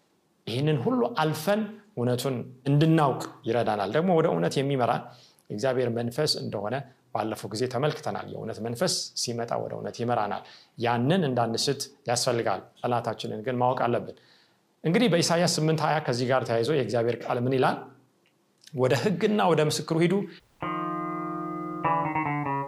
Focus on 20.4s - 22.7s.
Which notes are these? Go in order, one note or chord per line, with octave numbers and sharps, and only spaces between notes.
D#3 F3
D3 E3
D#3
D#3
D3
C#3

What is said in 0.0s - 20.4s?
ይህንን ሁሉ አልፈን እውነቱን እንድናውቅ ይረዳናል። ደግሞ ወደ እውነት የሚመራን የእግዚአብሔር መንፈስ እንደሆነ ባለፈው ጊዜ ተመልክተናል። የእውነት መንፈስ ሲመጣ ወደ እውነት ይመራናል። ያንን እንዳንስት ያስፈልጋል። ጠላታችንን ግን ማወቅ አለብን። እንግዲህ በኢሳያስ 8 20 ከዚህ ጋር ተያይዞ የእግዚአብሔር ቃል ምን ይላል? ወደ ህግና ወደ ምስክሩ ሂዱ